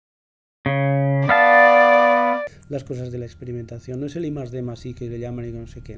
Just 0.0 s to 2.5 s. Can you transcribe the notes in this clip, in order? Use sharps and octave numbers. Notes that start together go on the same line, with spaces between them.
C#3
B3 D5 F5 A5